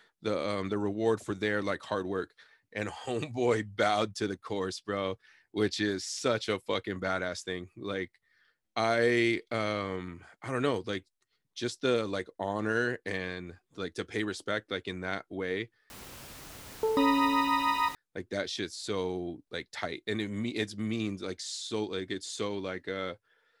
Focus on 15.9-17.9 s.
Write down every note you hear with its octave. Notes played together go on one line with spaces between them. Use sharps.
A4
C#4 A#5 B5 D#6